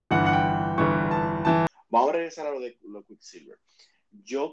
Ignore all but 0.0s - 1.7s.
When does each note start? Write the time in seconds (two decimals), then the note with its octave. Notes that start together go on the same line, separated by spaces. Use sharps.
0.11 G1 G2 E3 F#5
0.26 F#5
0.33 G5
0.78 G1 G2 E3 C#6
1.11 A5
1.45 E3 A5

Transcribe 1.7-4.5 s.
Vamos a regresar a lo de lo Quicksilver. Yo